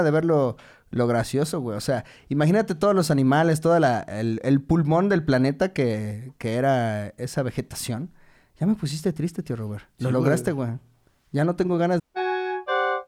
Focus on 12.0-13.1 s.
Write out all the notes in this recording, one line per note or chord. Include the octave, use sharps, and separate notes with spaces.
F#4 G#5
G4 C5 D5 F#5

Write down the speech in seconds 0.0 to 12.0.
de verlo lo gracioso, güey. O sea, imagínate todos los animales, todo el, el pulmón del planeta que, que era esa vegetación. Ya me pusiste triste, tío Robert. Lo Sí, lograste, güey. güey. Ya no tengo ganas